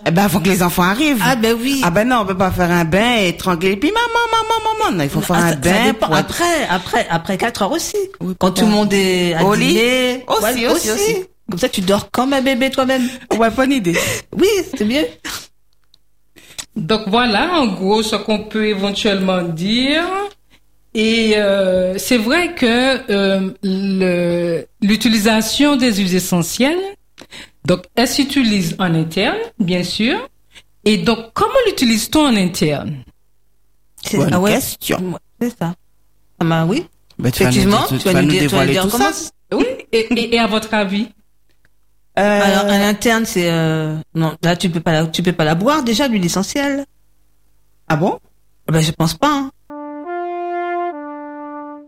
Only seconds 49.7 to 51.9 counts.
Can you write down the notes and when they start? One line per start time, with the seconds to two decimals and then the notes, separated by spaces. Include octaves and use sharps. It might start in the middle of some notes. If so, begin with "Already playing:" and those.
Already playing: D4
50.04 F4
50.92 D4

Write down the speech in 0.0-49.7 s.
Eh ben, avant que les enfants arrivent. Ah ben oui. Ah ben non, on peut pas faire un bain et tranquille. Puis maman, maman, maman. Non, il faut faire Ah, un ça- ça bain dépend. pour. Après, après, après 4 heures aussi. Oui, Quand tout le monde est à Au lit dîner. Aussi, Ouais, aussi, aussi. Comme ça, tu dors comme un bébé toi-même. Ouais, bonne idée. Oui, c'est mieux. Donc, voilà, en gros, ce qu'on peut éventuellement dire. Et euh, c'est vrai que euh, le- l'utilisation des huiles essentielles, donc elles s'utilisent en interne, bien sûr. Et donc, comment l'utilise-t-on en interne? C'est Bonne ah ouais. question. C'est ça. Ah bah oui. Bah, tu vas nous Effectivement, tu vas nous dire, tu vas nous dévoiler tout comment. ça. Oui. Et, et, et à votre avis? Euh, Alors, à l'interne, c'est, euh, non, là, tu peux pas la, tu peux pas la boire, déjà, l'huile essentielle. ah bon? Ben, je pense pas, hein.